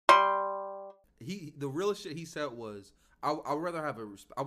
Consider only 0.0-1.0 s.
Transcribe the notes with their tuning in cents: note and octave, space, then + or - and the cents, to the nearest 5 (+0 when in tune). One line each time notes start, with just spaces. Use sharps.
G3 +0 C6 +0